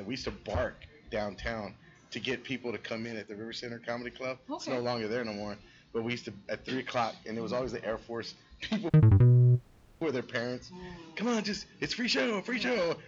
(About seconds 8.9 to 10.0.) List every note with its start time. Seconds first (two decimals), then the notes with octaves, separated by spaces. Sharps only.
8.94 D#3
9.02 A2
9.11 G2
9.20 B2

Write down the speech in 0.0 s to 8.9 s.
We used to bark downtown to get people to come in at the River Center Comedy Club. It's no longer there no more. But we used to at three o'clock, and it was always the Air Force people